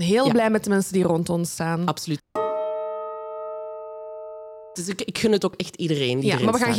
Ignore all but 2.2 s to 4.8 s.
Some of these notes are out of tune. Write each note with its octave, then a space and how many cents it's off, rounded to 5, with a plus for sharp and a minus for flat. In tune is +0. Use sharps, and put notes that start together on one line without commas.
A4 +5 D#5 +20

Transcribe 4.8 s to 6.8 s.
Dus ik, ik gun het ook echt iedereen. die Ja, maar we gaan staat.